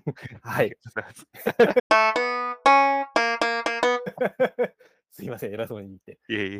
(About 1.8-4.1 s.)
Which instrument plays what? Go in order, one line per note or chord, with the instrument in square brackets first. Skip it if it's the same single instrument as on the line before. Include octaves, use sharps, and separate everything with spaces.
[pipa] A3
B3
C#4
A#3
A#3
A#3
B3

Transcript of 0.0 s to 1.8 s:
はい。